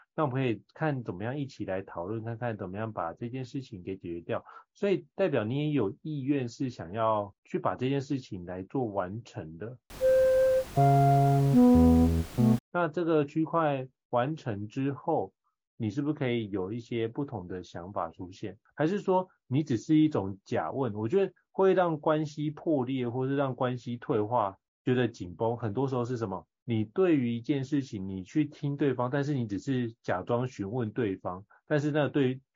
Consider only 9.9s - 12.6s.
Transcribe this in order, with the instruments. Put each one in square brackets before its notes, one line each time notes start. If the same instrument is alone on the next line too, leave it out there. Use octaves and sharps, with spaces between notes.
[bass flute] C5
[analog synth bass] C#3 [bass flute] F5
[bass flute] B3
[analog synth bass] E2
[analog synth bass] B2 [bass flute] A3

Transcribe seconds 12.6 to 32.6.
那这个区块完成之后，你是不是可以有一些不同的想法出现？还是说你只是一种假问？我觉得会让关系破裂，或是让关系退化，觉得紧绷，很多时候是什么？你对于一件事情，你去听对方，但是你只是假装询问对方，但是那对